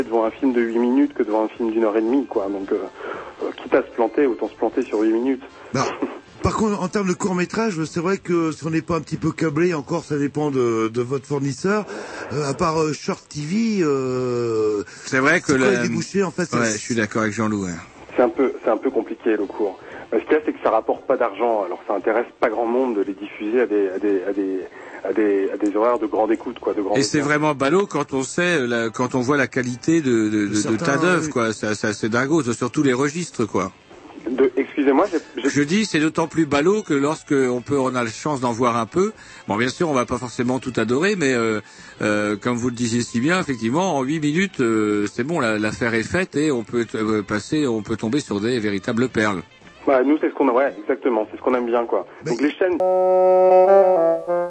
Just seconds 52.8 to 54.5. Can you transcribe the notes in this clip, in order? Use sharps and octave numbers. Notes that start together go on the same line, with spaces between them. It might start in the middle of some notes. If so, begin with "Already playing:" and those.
Already playing: F#3
F#3
G3
F#3
E3
F3